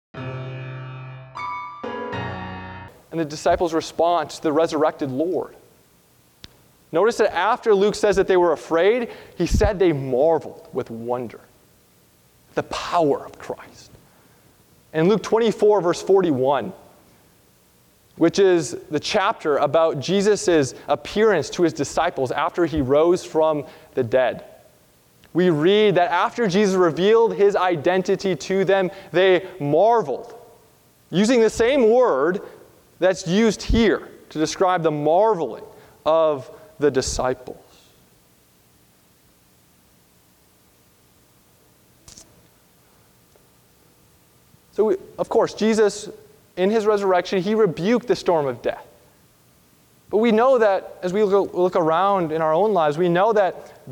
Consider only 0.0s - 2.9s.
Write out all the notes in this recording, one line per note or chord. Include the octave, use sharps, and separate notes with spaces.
A#1 C3
B5 D6 C#7
A#3 C#4 G#4 B4
B1 F#2 C#4 A#5 A#6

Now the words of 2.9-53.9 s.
and the disciples' response to the resurrected Lord. Notice that after Luke says that they were afraid, he said they marveled with wonder. The power of Christ. In Luke 24, verse 41, which is the chapter about Jesus' appearance to his disciples after he rose from the dead. We read that after Jesus revealed his identity to them, they marveled, using the same word that's used here to describe the marveling of the disciples. So, we, of course, Jesus in his resurrection, he rebuked the storm of death. But we know that as we look around in our own lives, we know that